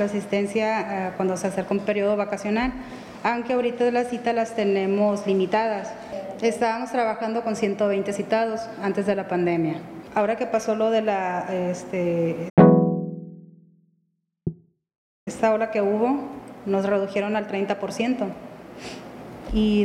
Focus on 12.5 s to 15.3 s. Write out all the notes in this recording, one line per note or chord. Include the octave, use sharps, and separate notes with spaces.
E3 F#3 G#3 B3 F#4 B4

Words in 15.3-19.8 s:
esta ola que hubo, nos redujeron al 30% y